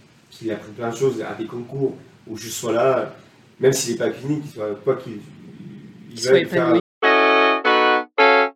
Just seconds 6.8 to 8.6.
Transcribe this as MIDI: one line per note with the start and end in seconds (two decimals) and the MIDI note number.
7.03 7.56 61
7.03 7.56 64
7.03 7.56 66
7.03 7.56 69
7.03 7.56 75
7.65 7.97 59
7.65 7.97 63
7.65 7.97 66
7.65 7.97 69
7.65 7.97 71
8.18 8.43 61
8.18 8.43 66
8.18 8.43 69
8.18 8.43 73
8.18 8.43 77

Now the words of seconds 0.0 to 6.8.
Qu'il apprenne plein de choses à des concours où je sois là, même s'il n'est pas clinique, qu'il soit quoi qu'il il va soit faire, épanoui.